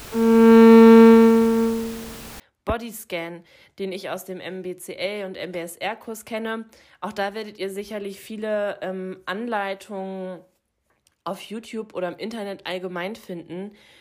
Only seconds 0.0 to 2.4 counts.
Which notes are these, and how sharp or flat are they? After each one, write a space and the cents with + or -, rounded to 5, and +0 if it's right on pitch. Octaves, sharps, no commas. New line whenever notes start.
A#3 -45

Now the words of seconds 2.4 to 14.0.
Bodyscan, den ich aus dem MBCA und MBSR-Kurs kenne. Auch da werdet ihr sicherlich viele ähm, Anleitungen auf YouTube oder im Internet allgemein finden.